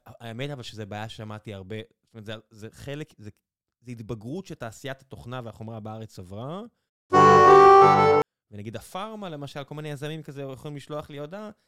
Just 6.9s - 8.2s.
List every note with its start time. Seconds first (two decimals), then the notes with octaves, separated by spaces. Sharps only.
7.13 G2 D3 F#4
7.47 G4
7.81 G2 D3 A4
7.98 A4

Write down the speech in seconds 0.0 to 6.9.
האמת אבל שזו בעיה ששמעתי הרבה. זאת אומרת, זה, זה חלק, זה, זה התבגרות שתעשיית התוכנה והחומרה בארץ עברה,